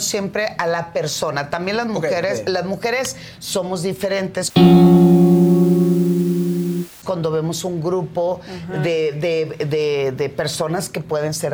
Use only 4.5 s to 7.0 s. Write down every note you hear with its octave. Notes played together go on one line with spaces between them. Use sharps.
F3 F#3 C#4 F#4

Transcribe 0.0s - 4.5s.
siempre a la persona. También las mujeres, las mujeres somos diferentes